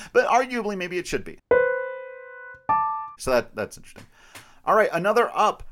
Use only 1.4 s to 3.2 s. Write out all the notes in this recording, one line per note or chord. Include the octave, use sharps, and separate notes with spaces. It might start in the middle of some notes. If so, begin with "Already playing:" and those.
B4 C5
A5 D6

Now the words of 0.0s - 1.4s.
But arguably, maybe it should be.